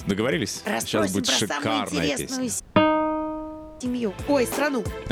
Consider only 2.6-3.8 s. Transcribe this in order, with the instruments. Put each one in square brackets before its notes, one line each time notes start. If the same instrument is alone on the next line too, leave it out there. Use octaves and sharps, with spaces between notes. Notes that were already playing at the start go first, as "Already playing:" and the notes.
[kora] D#4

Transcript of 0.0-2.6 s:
Договорились? Расспросим будет про самую шикарная интересную песня.